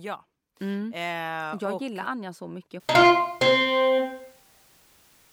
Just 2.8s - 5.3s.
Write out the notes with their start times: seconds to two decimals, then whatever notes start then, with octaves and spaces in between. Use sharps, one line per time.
2.89 D#4
2.95 F4
3.41 C4